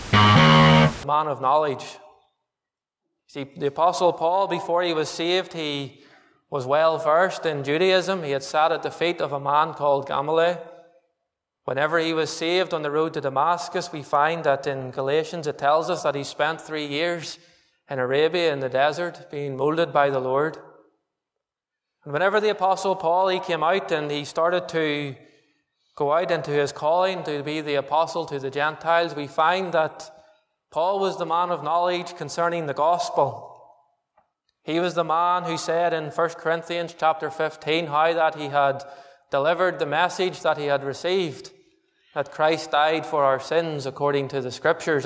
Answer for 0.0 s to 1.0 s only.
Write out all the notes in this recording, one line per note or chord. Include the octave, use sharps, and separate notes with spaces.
G#2
D#2